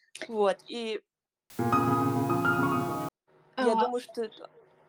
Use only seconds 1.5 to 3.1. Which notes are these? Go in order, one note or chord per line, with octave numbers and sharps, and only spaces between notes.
A#2
C#3 D#6
C#3
C#3
C#3
F3 D#6
C#3 F6
D#6
C#3 C#6
C#3 D#6
D#3